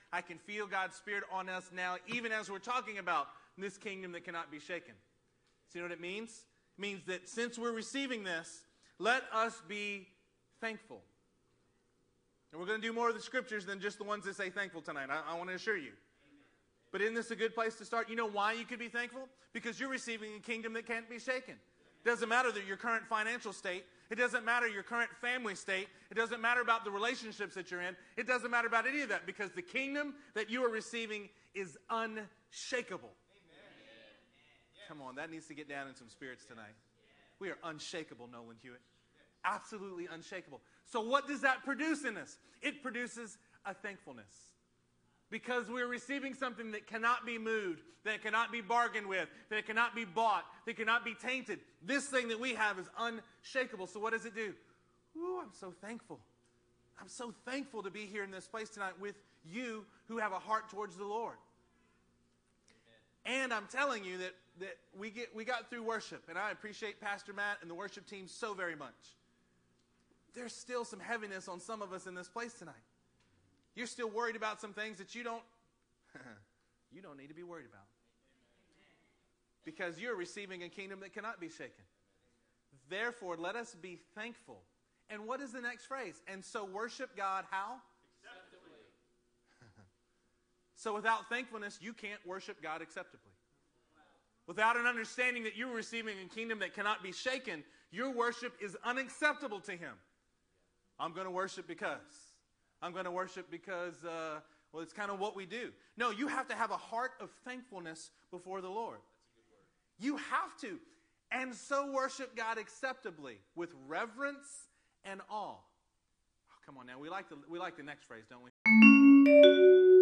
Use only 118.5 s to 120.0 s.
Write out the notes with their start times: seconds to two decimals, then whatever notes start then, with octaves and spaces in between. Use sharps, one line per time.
118.66 A3
118.82 C#4
119.26 D5
119.43 F#4